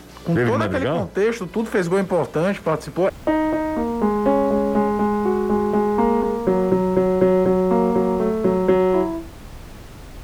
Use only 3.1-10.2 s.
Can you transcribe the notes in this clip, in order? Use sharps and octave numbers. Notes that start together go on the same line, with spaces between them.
D#4
D#4
A#3
G#3
C#4
G#3
G#3
G#3
F#4
G#3
G#3
A#3
A#3
F#3
F#3
F#3
F#3
F#3
A#3
F#3
A3
F#3
F#3
E4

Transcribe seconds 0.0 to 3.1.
Com David todo Madrigal? aquele contexto, tudo fez gol importante, participou.